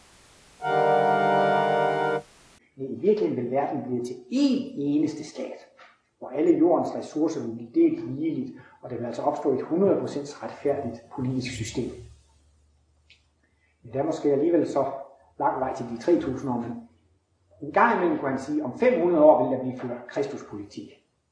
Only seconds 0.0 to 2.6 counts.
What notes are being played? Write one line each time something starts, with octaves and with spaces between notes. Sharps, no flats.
D3 D#3 G3 A#4 F5 F#5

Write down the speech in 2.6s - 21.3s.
I virkeligheden vil verden blive til én eneste stat, hvor alle jordens ressourcer vil blive delt ligeligt, og der vil altså opstå et 100% retfærdigt politisk system. Men der er måske alligevel så lang vej til de 3.000 år, men en gang imellem kunne han sige, om 500 år vil der blive ført kristuspolitik.